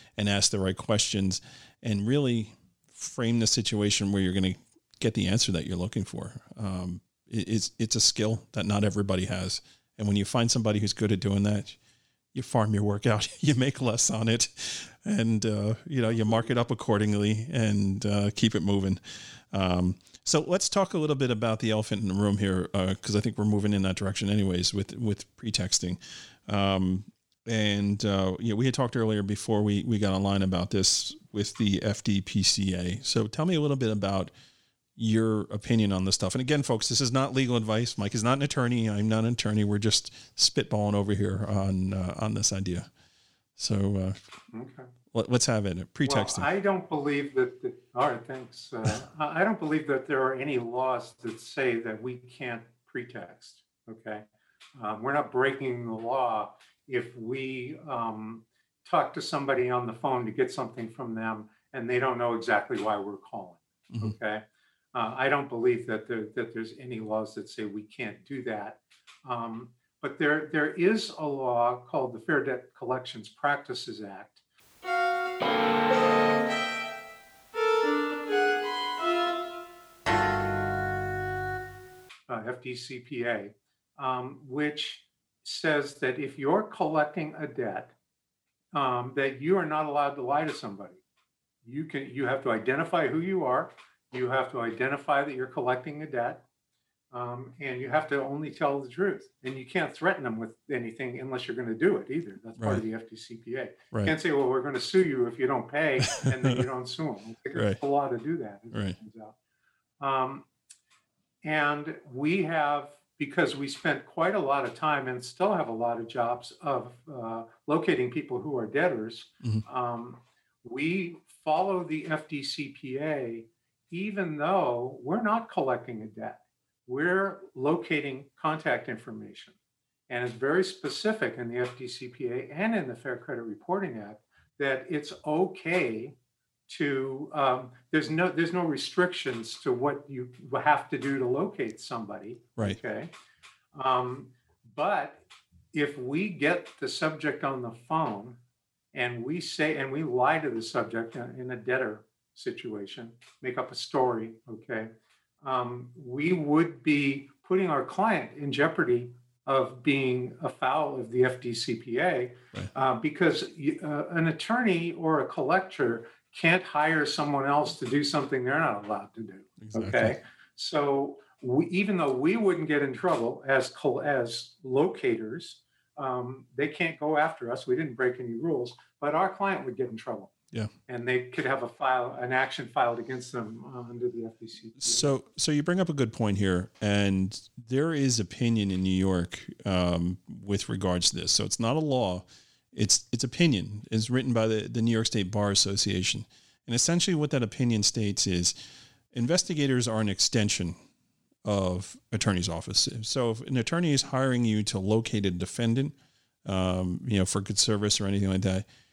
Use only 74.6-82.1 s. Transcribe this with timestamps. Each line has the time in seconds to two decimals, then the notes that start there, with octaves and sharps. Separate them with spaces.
74.83 F#4 F5
75.42 D3 A#3 C4 A4 B5
75.90 A#3 C5 D#5
76.48 E5 G5
77.54 A4 A#4
77.85 D4
78.28 G#4 F#5
78.64 B5 C6
78.99 F4 E5
80.06 G1 G2 D#3 A3 F4 F#4